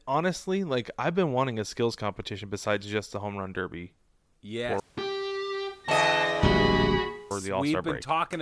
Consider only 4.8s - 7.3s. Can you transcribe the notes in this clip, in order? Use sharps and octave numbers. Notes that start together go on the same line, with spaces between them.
G4
E2 D3 D#5 A5 A#6
D1 A#1 G3 F#4 G#4 B5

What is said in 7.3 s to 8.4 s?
or the All-Star we've been break. talking